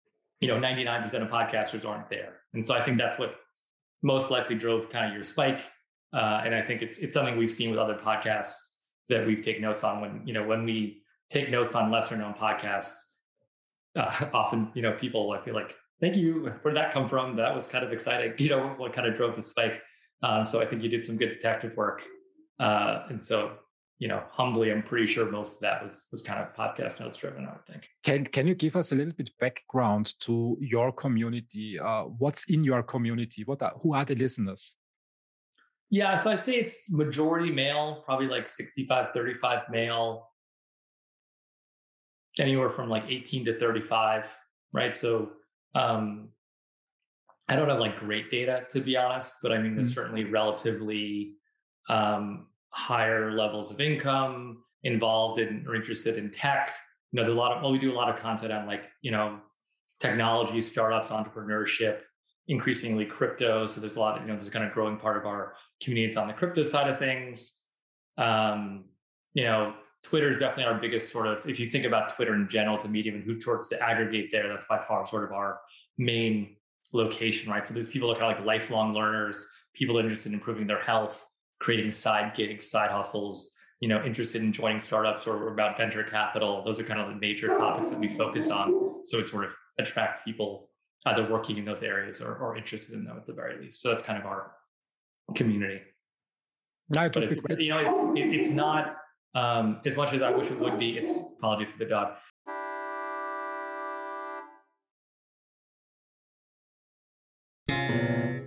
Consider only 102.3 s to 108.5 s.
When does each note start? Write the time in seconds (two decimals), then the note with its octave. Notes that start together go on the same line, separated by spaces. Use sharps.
102.47 D4 E4 G4
107.68 C3 C#4 F4
107.88 E2 A#2 F#3